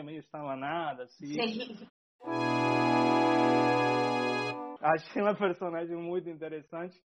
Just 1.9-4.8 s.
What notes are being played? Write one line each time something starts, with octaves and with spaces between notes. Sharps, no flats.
B2 B3 D4 E4 G#4 G#5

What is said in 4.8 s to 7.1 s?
Achei uma personagem muito interessante.